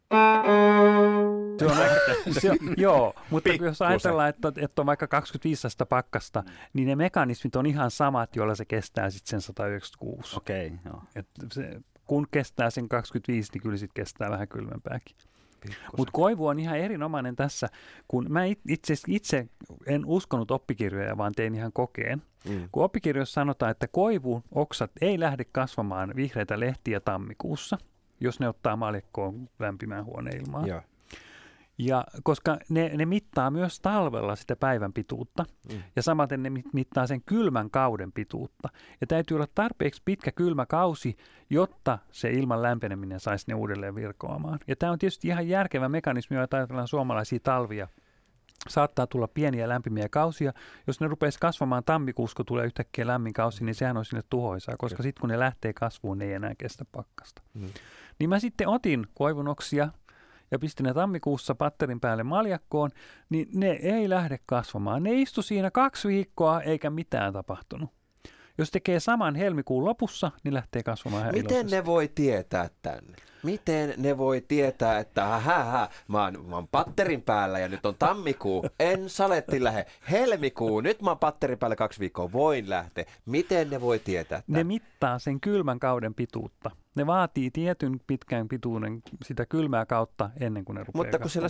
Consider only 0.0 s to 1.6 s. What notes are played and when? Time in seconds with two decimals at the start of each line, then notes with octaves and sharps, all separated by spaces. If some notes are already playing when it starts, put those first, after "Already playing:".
0.11 A3
0.45 G#3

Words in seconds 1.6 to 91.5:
Se on se on, joo, mutta Pikkusen. jos ajatellaan, että, että on vaikka 25 astetta pakkasta, niin ne mekanismit on ihan samat, joilla se kestää sitten sen 196. Okei, okay, joo. Et se, kun kestää sen 25, niin kyllä sitten kestää vähän kylmempääkin. Mutta koivu on ihan erinomainen tässä, kun mä itse, itse en uskonut oppikirjoja, vaan tein ihan kokeen. Mm. Kun oppikirjoissa sanotaan, että koivu oksat ei lähde kasvamaan vihreitä lehtiä tammikuussa, jos ne ottaa maljakkoon lämpimään huoneilmaan. Ja. Ja koska ne, ne mittaa myös talvella sitä päivän pituutta mm. ja samaten ne mittaa sen kylmän kauden pituutta. Ja täytyy olla tarpeeksi pitkä kylmä kausi, jotta se ilman lämpeneminen saisi ne uudelleen virkoamaan. Ja tämä on tietysti ihan järkevä mekanismi, jos ajatellaan suomalaisia talvia. Saattaa tulla pieniä lämpimiä kausia. Jos ne rupeaisi kasvamaan tammikuussa, kun tulee yhtäkkiä lämmin kausi, niin sehän on sinne tuhoisaa, koska sitten kun ne lähtee kasvuun, ne ei enää kestä pakkasta. Mm. Niin mä sitten otin koivunoksia ja pistin ne tammikuussa patterin päälle maljakkoon, niin ne ei lähde kasvamaan. Ne istu siinä kaksi viikkoa eikä mitään tapahtunut. Jos tekee saman helmikuun lopussa, niin lähtee kasvamaan ihan Miten iloisesti. ne voi tietää tänne? Miten ne voi tietää, että hä, mä, oon, mä oon patterin päällä ja nyt on tammikuu, en saletti lähde. Helmikuu, nyt mä oon patterin päällä kaksi viikkoa, voin lähteä. Miten ne voi tietää tämän? Ne mittaa sen kylmän kauden pituutta. Ne vaatii tietyn pitkän pituuden sitä kylmää kautta ennen kuin ne rupeaa Mutta kun kasvamaan.